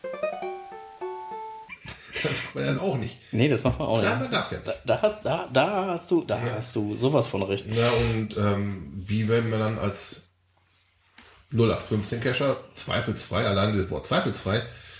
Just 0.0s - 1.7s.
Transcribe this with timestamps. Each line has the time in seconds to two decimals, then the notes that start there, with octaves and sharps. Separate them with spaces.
0.04 C5
0.13 D5
0.23 D#5
0.32 F#5
0.42 F#4 G5
0.72 A4
1.01 F#4 A5
1.31 A4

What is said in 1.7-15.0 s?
Das macht man dann auch nicht. Nee, das macht man auch Da nicht. ja Da, da, hast, da, da hast du, da hast du sowas von recht. Na und ähm, wie werden wir dann als 0815 Cacher zweifelsfrei, allein das Wort zweifelsfrei,